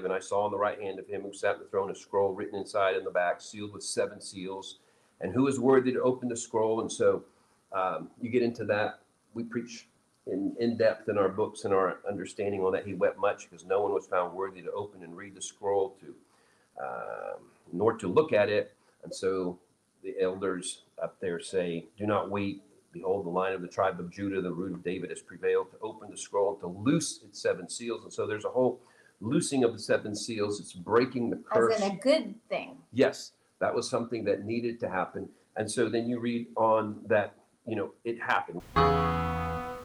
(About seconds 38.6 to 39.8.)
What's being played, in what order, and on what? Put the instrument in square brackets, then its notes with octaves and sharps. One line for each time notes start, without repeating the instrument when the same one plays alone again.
[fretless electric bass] E2 [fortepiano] C#3 G#4 [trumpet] B3 [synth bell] C#6 D#6 E6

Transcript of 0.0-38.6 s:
And I saw on the right hand of him who sat on the throne a scroll written inside and the back, sealed with seven seals. And who is worthy to open the scroll? And so um, you get into that. We preach in, in depth in our books and our understanding on that. He wept much because no one was found worthy to open and read the scroll to, um, nor to look at it. And so the elders up there say, Do not weep. Behold, the Lion of the tribe of Judah, the root of David, has prevailed to open the scroll, to loose its seven seals. And so there's a whole loosing of the seven seals. It's breaking the curse. As in a good thing. Yes, that was something that needed to happen. And so then you read on that, you know, it happened.